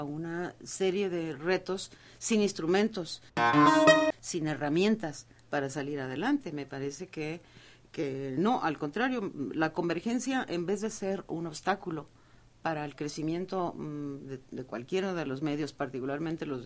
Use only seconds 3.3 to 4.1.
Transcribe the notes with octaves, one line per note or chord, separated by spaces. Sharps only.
A#2
D3
D#4
D#5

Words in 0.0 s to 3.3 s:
una serie de retos sin instrumentos,